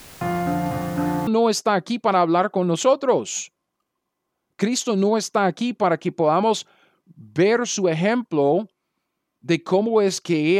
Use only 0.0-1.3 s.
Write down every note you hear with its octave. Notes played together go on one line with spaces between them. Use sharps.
F2 F4
D3 F3
F2
D3 F3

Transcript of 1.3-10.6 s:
no está aquí para hablar con nosotros. Cristo no está aquí para que podamos ver su ejemplo de cómo es que